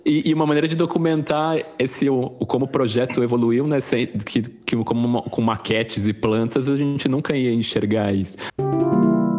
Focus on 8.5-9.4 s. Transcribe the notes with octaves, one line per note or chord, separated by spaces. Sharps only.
C#3 G4
E4
F4
E3 G3 A#3
E4